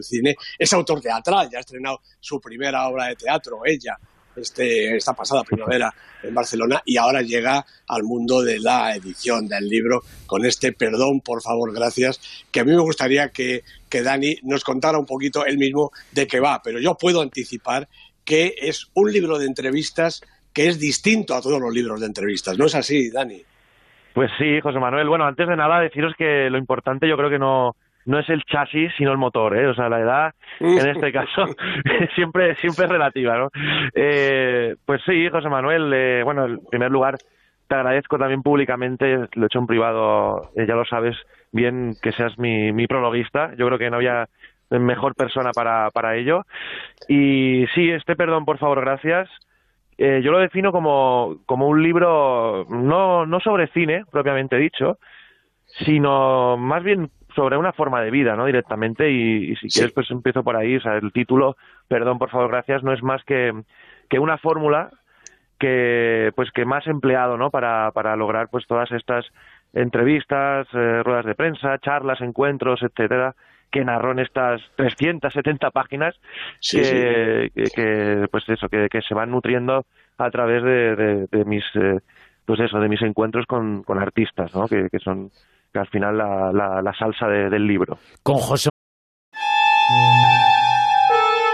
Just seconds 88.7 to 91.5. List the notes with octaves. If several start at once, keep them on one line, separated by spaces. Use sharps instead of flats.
G#5 A5
B2
G5
A4 A#4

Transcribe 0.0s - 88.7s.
cine. Es autor teatral, ya ha estrenado su primera obra de teatro, ella, este, esta pasada primavera en Barcelona, y ahora llega al mundo de la edición del libro con este Perdón, por favor, gracias, que a mí me gustaría que, que Dani nos contara un poquito él mismo de qué va, pero yo puedo anticipar que es un libro de entrevistas que es distinto a todos los libros de entrevistas. ¿No es así, Dani? Pues sí, José Manuel. Bueno, antes de nada, deciros que lo importante yo creo que no, no es el chasis, sino el motor, ¿eh? O sea, la edad, en este caso, siempre, siempre es relativa, ¿no? Eh, pues sí, José Manuel, eh, bueno, en primer lugar, te agradezco también públicamente, lo he hecho en privado, eh, ya lo sabes bien, que seas mi, mi prologuista. Yo creo que no había mejor persona para, para ello. Y sí, este perdón, por favor, gracias. Eh, yo lo defino como, como un libro no, no sobre cine, propiamente dicho, sino más bien sobre una forma de vida, ¿no? Directamente. Y, si quieres, pues empiezo por ahí. O sea, el título, perdón, por favor, gracias, no es más que, que una fórmula que, pues, que más empleado, ¿no? Para, para lograr, pues, todas estas entrevistas, eh, ruedas de prensa, charlas, encuentros, etcétera, que narró en estas 370 páginas que, que, pues eso que, que, se van nutriendo a través de, de, mis eh, pues eso de mis encuentros con, con artistas ¿no? que, que son que al final la, la, salsa del libro. Con José